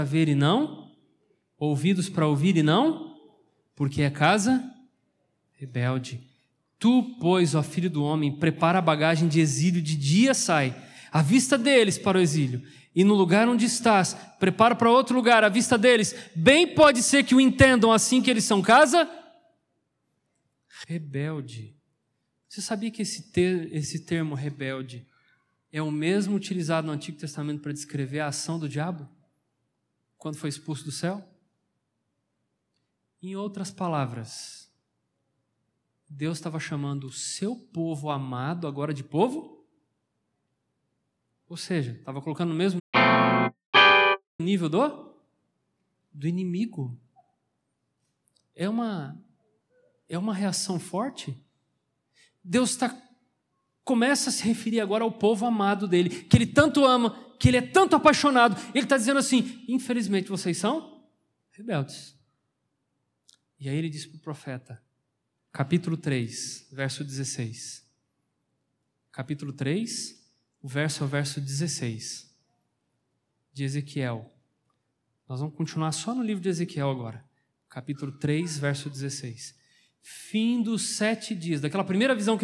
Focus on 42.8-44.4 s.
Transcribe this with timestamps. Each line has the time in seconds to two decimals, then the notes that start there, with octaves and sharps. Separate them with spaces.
42.95 B2 F3 F#3 A3 C4
43.75 G4 G#4 B4 D5 F#5 G5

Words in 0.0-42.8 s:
ver e não, ouvidos para ouvir e não, porque é casa rebelde. Tu, pois, ó filho do homem, prepara a bagagem de exílio, de dia sai, à vista deles para o exílio. E no lugar onde estás, prepara para outro lugar, à vista deles. Bem pode ser que o entendam assim que eles são casa rebelde. Você sabia que esse, ter, esse termo rebelde é o mesmo utilizado no Antigo Testamento para descrever a ação do diabo? Quando foi expulso do céu? Em outras palavras, Deus estava chamando o seu povo amado agora de povo? Ou seja, estava colocando no mesmo